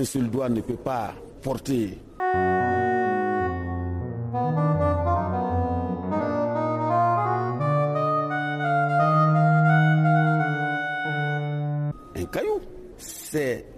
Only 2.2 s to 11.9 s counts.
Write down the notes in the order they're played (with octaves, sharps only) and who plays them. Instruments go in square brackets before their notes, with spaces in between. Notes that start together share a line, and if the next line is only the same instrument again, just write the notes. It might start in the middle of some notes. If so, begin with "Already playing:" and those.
Already playing: [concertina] F#4
[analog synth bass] F#2
B2
A#2
G#2
F2
B2
A#2
[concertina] B3
[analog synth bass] D#3
[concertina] D4
[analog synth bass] F#2
[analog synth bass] F2 [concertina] D4
[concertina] F4
[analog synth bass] F#2 [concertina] D#4
[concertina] B3
[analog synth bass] F2
F#2
F2
F#2
[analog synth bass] G#2 [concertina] D#4
[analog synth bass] A#2 [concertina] D4
[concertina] D#4
D#4
F4
G#4
F#4
[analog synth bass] B2
[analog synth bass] D3 [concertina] D5
[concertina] D#5
F#5
F#5
F5
F5
[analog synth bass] D#3 [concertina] D#5
[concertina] F5
F5
F#5
F5
F#5
F5
[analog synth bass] D3 [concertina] F#5
[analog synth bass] D#3
D3